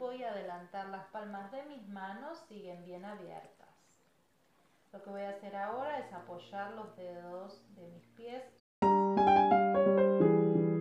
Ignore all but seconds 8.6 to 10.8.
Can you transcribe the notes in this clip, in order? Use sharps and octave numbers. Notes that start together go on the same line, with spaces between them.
G3 A#5
G3 G#5
G5
G#5
G3 F5
C#5
G3
C5
E3 G#4
E3